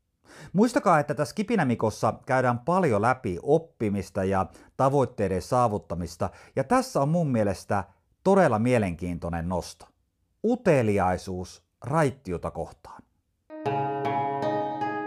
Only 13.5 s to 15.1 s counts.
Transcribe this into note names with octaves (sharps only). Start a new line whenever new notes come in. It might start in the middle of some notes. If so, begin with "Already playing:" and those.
Already playing: D#4
C#3
C#3
D#4
G#4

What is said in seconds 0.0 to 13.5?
Muistakaa, että tässä Kipinämikossa käydään paljon läpi oppimista ja tavoitteiden saavuttamista, ja tässä on mun mielestä todella mielenkiintoinen nosto. Uteliaisuus raittiota kohtaan.